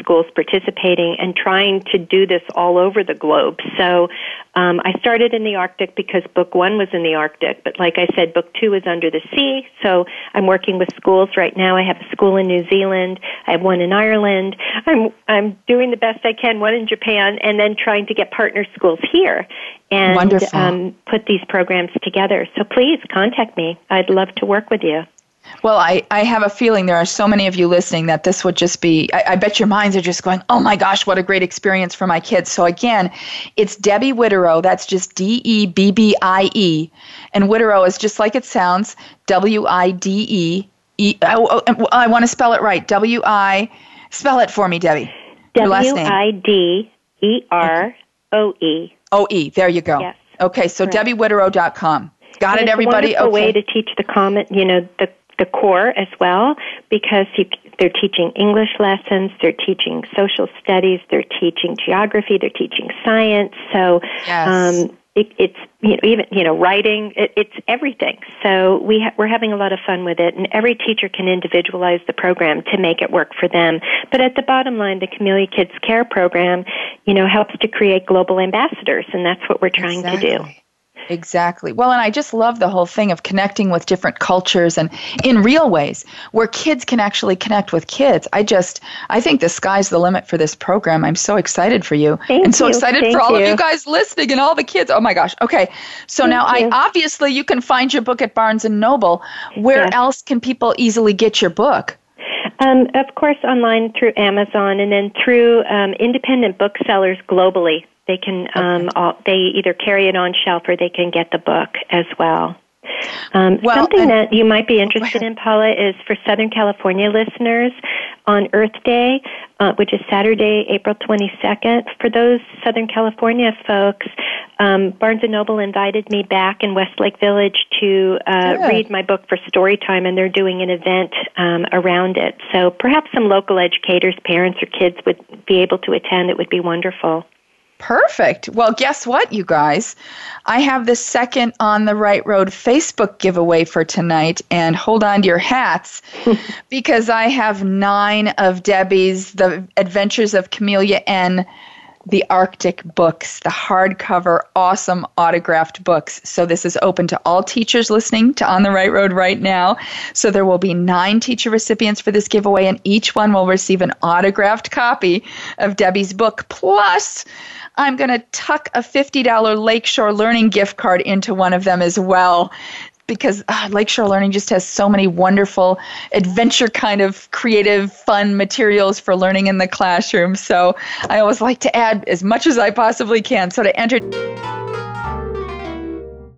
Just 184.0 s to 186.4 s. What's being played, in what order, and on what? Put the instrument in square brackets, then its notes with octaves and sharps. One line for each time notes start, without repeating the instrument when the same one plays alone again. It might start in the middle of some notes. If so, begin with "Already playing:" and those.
Already playing: [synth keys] B1 A#2 G3
A#4 C5
A#4
B1 A#2 G3 A4 B4
A4
G#4 A#4
A#4
C#2 B2 G3 A#3 G4 A4
G4
F#4
F4 G4
G4
C#2 B2 G3 A#3 E4 F#4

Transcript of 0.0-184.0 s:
schools participating and trying to do this all over the globe. So um, I started in the Arctic because book one was in the Arctic, but like I said, book two is under the sea. So I'm working with schools right now. I have a school in New Zealand. I have one in Ireland. I'm I'm doing the best I can. One in Japan, and then trying to get partner schools here and um, put these programs together. So please contact me. I'd love to work with you. Well, I, I have a feeling there are so many of you listening that this would just be, I, I bet your minds are just going, oh my gosh, what a great experience for my kids. So again, it's Debbie Wideroe. That's just D E B B I E. And Wideroe is just like it sounds W I D E. E. Oh, oh, I want to spell it right. W I. Spell it for me, Debbie. W. I D E R O E. O E. There you go. Yes. Okay, so Correct. DebbieWideroe.com. Got And it, it's everybody? A okay. way to teach the common, you know, the the core as well, because you, they're teaching English lessons, they're teaching social studies, they're teaching geography, they're teaching science. So, Yes. um, it, it's you know even you know writing it, it's everything so we ha- we're having a lot of fun with it and every teacher can individualize the program to make it work for them but at the bottom line the camellia kids care program you know helps to create global ambassadors and that's what we're trying to do Exactly. Well, and I just love the whole thing of connecting with different cultures and in real ways where kids can actually connect with kids. I just, I think the sky's the limit for this program. I'm so excited for you. Thank and so you. excited Thank for all of you. you guys listening and all the kids. Oh my gosh. Okay. So now you. I obviously you can find your book at Barnes and Noble. Where else can people easily get your book? Um, of course, online through Amazon, and then through um, independent booksellers globally. They can um, all, they either carry it on shelf or they can get the book as well. Um, Well, something and- that you might be interested in, Paula, is for Southern California listeners on Earth Day, uh, which is Saturday, April 22nd. For those Southern California folks, um, Barnes and Noble invited me back in Westlake Village to uh, read my book for story time, and they're doing an event um, around it. So perhaps some local educators, parents, or kids would be able to attend. It would be wonderful. Perfect. Well, guess what, you guys? I have the second On the Right Road Facebook giveaway for tonight, and hold on to your hats because I have nine of Debbie's The Adventures of Camellia N the Arctic books, the hardcover, awesome autographed books. So this is open to all teachers listening to On the Right Road right now. So there will be nine teacher recipients for this giveaway, and each one will receive an autographed copy of Debbie's book. Plus, I'm going to tuck a $50 Lakeshore Learning gift card into one of them as well because uh, Lakeshore Learning just has so many wonderful adventure kind of creative, fun materials for learning in the classroom. So I always like to add as much as I possibly can. So to enter,